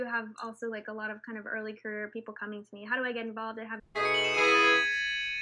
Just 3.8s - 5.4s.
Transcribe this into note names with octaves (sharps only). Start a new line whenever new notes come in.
B2 A3 D#4 G#4 B6
C#7
F#7
E7
C#3 E3 B3 E4 G#4 D#7
B6
A6
G#6
B6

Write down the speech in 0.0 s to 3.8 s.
have also like a lot of kind of early career people coming to me. How do I get involved? I have